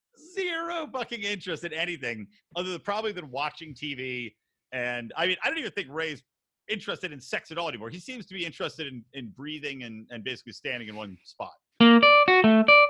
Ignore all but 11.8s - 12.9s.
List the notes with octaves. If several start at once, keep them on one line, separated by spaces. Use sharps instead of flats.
A#3
D5
F#4
A3
D5